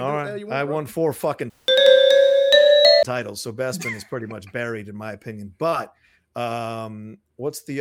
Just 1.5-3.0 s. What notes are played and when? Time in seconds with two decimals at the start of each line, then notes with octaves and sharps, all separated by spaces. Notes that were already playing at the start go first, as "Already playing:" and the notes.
1.68 C5
1.77 C#5
1.86 C5
2.10 C#5
2.52 D5
2.85 E5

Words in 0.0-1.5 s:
all do what the hell right, you want, I bro. won four fucking